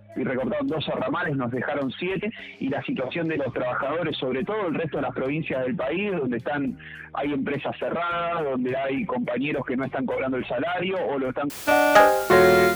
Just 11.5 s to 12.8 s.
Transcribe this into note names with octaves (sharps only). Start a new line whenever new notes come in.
D4 D#5 F#5
G4 C5 D#5 G#5 F6
E1 F4 F#4 A4 C#5 C6 A#6